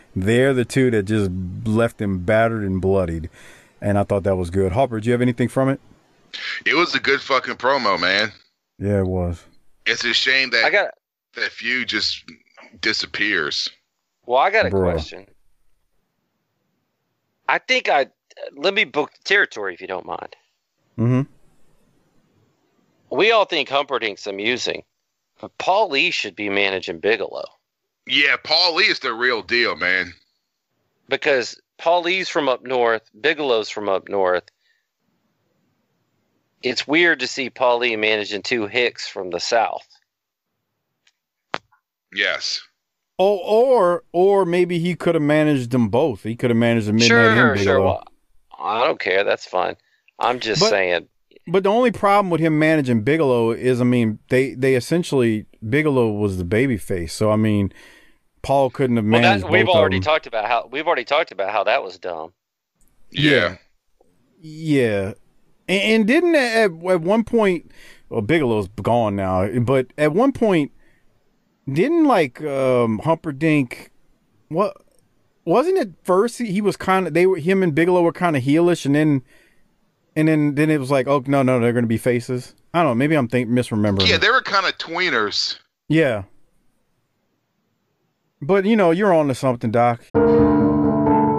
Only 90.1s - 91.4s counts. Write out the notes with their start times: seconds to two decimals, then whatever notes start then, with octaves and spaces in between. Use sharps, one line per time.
90.14 D2 A#4
90.38 D2
90.60 D2
90.83 D2
91.06 D2 A4